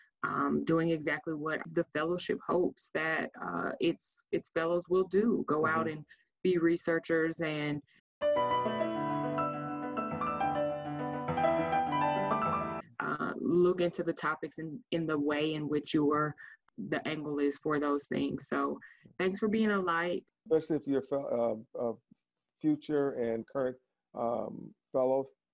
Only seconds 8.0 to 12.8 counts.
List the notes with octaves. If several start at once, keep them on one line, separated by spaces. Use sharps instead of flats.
D4 D5
B2 B5
B2 B5
A3
E4
D3
D3
B3
D4 E6
D3
D3
B3
A3 E6
E2
D6
D4 E6
D3 G5
D4 D5
D3
D3
B3
B3
E2
G5
E4 E5
E3
B3 G5
D3
B5
D4 A5
G3
A3 D6
E2 E6
D6
E4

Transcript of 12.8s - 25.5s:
uh, look into the topics in, in the way in which your the angle is for those things. So, thanks for being a light. Especially if you're uh, uh, future and current um, fellows,